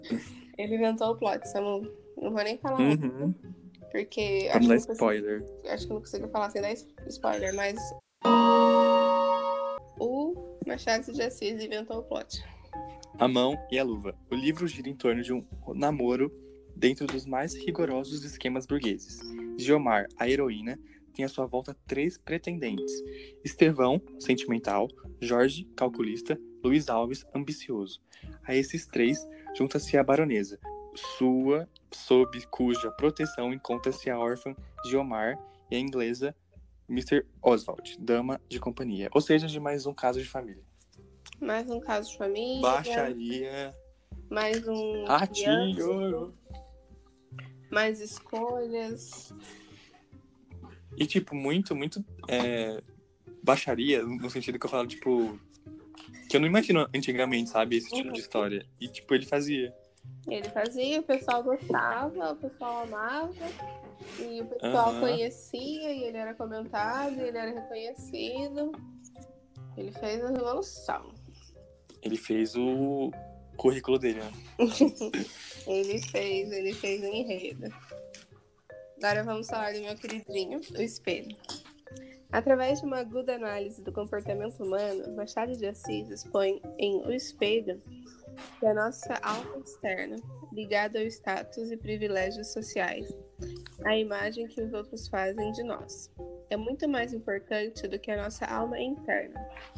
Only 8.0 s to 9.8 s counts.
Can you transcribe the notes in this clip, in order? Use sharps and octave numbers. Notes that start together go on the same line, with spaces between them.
A#3 C#5 A#5 B5 D#6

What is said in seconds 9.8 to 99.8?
o Machado de Assis inventou o plot. A Mão e a Luva. O livro gira em torno de um namoro dentro dos mais rigorosos esquemas burgueses. Geomar, a heroína, tem à sua volta três pretendentes: Estevão, sentimental, Jorge, calculista, Luiz Alves, ambicioso. A esses três junta-se a baronesa, sua, sob cuja proteção encontra-se a órfã Geomar e a inglesa Mr. Oswald, dama de companhia. Ou seja, de mais um caso de família. Mais um caso de família. Baixaria. Mais um. Ratinho. Mais escolhas. E, tipo, muito, muito é, baixaria, no sentido que eu falo, tipo. Que eu não imagino antigamente, sabe? Esse tipo de história. E, tipo, ele fazia. Ele fazia, o pessoal gostava, o pessoal amava, e o pessoal Aham. conhecia, e ele era comentado, e ele era reconhecido. Ele fez a revolução. Ele fez o currículo dele, né? Ele fez, ele fez o enredo. Agora vamos falar do meu queridinho, o espelho. Através de uma aguda análise do comportamento humano, Machado de Assis expõe em O Espelho que a nossa alma externa, ligada ao status e privilégios sociais, a imagem que os outros fazem de nós, é muito mais importante do que a nossa alma interna,